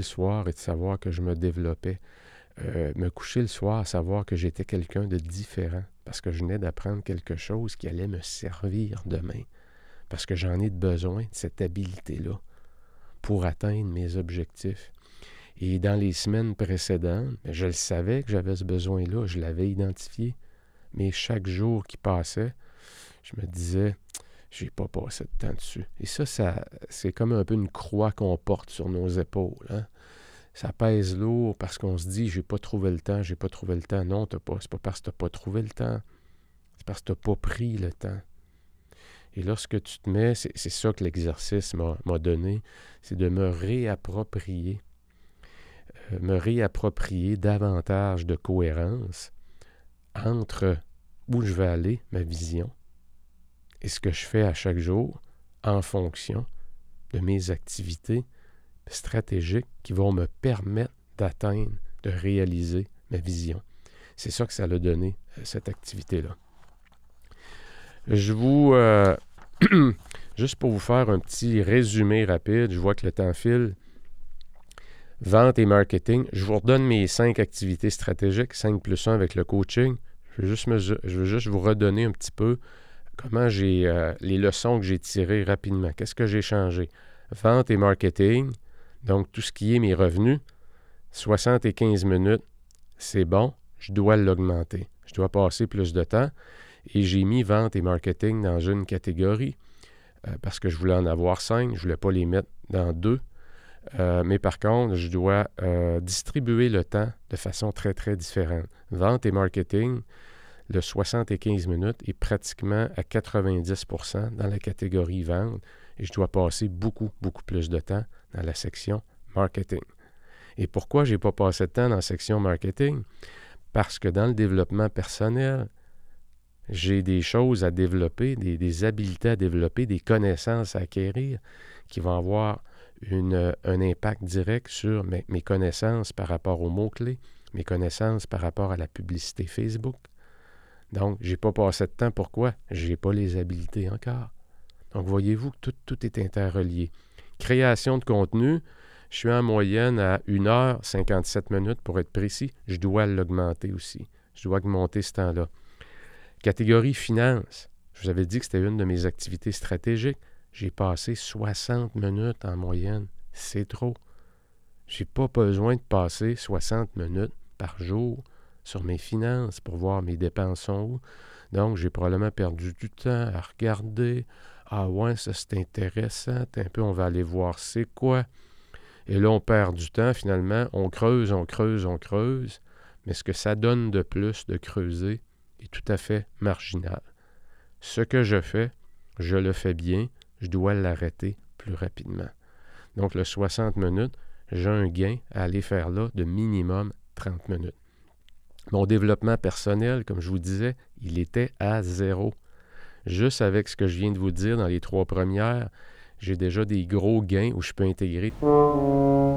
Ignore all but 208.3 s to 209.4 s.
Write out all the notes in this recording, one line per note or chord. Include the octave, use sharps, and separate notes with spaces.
D3
C#3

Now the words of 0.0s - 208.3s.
le soir et de savoir que je me développais. Euh, me coucher le soir, savoir que j'étais quelqu'un de différent, parce que je venais d'apprendre quelque chose qui allait me servir demain, parce que j'en ai besoin de cette habileté-là pour atteindre mes objectifs. Et dans les semaines précédentes, ben, je le savais que j'avais ce besoin-là, je l'avais identifié, mais chaque jour qui passait, je me disais, j'ai pas passé de temps dessus. Et ça, c'est comme un peu une croix qu'on porte sur nos épaules. Hein? ça pèse lourd parce qu'on se dit j'ai pas trouvé le temps, j'ai pas trouvé le temps. Non, t'as pas. C'est pas parce que t'as pas trouvé le temps. C'est parce que t'as pas pris le temps. Et lorsque tu te mets, c'est ça que l'exercice m'a donné, c'est de me réapproprier, euh, me réapproprier davantage de cohérence entre où je vais aller, ma vision, et ce que je fais à chaque jour en fonction de mes activités, stratégiques qui vont me permettre d'atteindre, de réaliser ma vision. C'est ça que ça a donné, euh, cette activité-là. Je vous... Euh, juste pour vous faire un petit résumé rapide, je vois que le temps file. Vente et marketing. Je vous redonne mes cinq activités stratégiques, 5 plus 1 avec le coaching. Je veux juste, vous redonner un petit peu comment j'ai euh, les leçons que j'ai tirées rapidement. Qu'est-ce que j'ai changé? Vente et marketing, donc, tout ce qui est mes revenus, 75 minutes, c'est bon, je dois l'augmenter. Je dois passer plus de temps. Et j'ai mis vente et marketing dans une catégorie euh, parce que je voulais en avoir cinq, je ne voulais pas les mettre dans deux. Euh, mais par contre, je dois euh, distribuer le temps de façon très, très différente. Vente et marketing, le 75 minutes est pratiquement à 90% dans la catégorie vente et je dois passer beaucoup, beaucoup plus de temps dans la section marketing. Et pourquoi je n'ai pas passé de temps dans la section marketing? Parce que dans le développement personnel, j'ai des choses à développer, des, habiletés à développer, des connaissances à acquérir qui vont avoir une, un impact direct sur mes, connaissances par rapport aux mots-clés, mes connaissances par rapport à la publicité Facebook. Donc, je n'ai pas passé de temps. Pourquoi? Je n'ai pas les habiletés encore. Donc, voyez-vous tout, tout est interrelié. Création de contenu, je suis en moyenne à 1h57 minutes pour être précis. Je dois l'augmenter aussi. Je dois augmenter ce temps-là. Catégorie finance. Je vous avais dit que c'était une de mes activités stratégiques. J'ai passé 60 minutes en moyenne. C'est trop. Je n'ai pas besoin de passer 60 minutes par jour sur mes finances pour voir mes dépenses sont où. Donc, j'ai probablement perdu du temps à regarder, ah ouais, ça c'est intéressant. Un peu, on va aller voir c'est quoi. Et là, on perd du temps finalement. On creuse, on creuse, on creuse. Mais ce que ça donne de plus de creuser est tout à fait marginal. Ce que je fais, je le fais bien. Je dois l'arrêter plus rapidement. Donc, le 60 minutes, j'ai un gain à aller faire là de minimum 30 minutes. Mon développement personnel, comme je vous disais, il était à zéro. Juste avec ce que je viens de vous dire dans les trois premières, j'ai déjà des gros gains où je peux intégrer